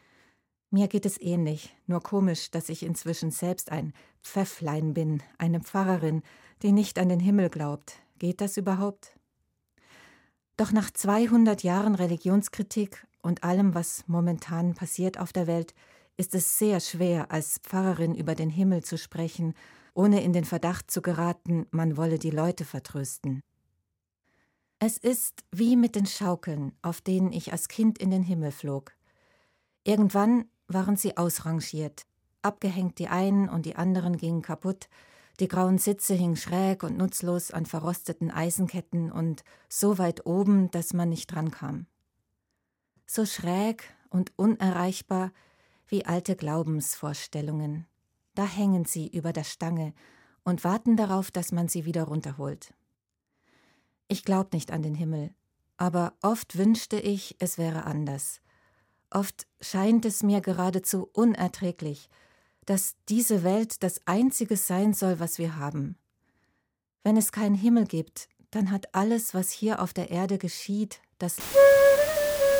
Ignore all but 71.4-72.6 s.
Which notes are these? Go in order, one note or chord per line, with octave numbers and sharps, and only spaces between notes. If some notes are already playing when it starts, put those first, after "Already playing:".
C#5
D5
D#5
D5
C#5